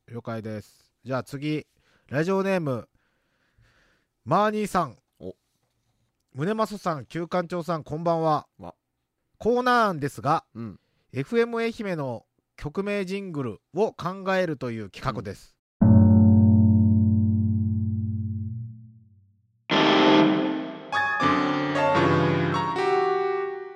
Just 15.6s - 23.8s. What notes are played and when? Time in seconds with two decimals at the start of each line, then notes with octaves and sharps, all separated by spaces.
15.81 G2 A#2 F#3 A3
19.71 D#3 G3 A3 C4
20.92 G#5 C#6 D#6 G#6 A6
21.20 F#2 D3 C4 D6
21.75 C#5 D#5 F5 A5
21.95 G2 C#3 E3 F4 C#6
22.52 A#5 C#6 E6
22.76 F#4 G4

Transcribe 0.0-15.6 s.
了解です。じゃあ次、ラジオネーム、マーニーさん。お宗正さん、旧館長さん、こんばんは。わ。コーナー案ですが、うん。FM 愛媛の曲名ジングルを考えるという企画です。